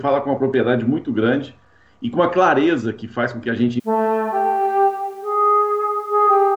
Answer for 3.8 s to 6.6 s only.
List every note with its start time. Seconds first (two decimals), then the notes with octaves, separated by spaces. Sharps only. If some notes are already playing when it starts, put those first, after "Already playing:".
3.85 A3
4.31 G4
5.22 G#4
6.10 G#4
6.28 G4